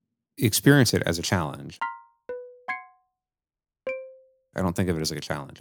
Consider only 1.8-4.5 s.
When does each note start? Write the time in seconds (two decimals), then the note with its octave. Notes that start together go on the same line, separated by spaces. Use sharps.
1.81 A#5 C6 F6 B6
2.29 B4
2.68 F#5 C6 G#6 C7 C#7
3.87 C5 D7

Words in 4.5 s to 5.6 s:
I don't think of it as like a challenge.